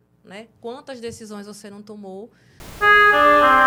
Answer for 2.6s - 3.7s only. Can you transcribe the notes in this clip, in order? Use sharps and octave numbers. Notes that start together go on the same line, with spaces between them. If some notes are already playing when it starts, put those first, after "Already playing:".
G#4
D4
C4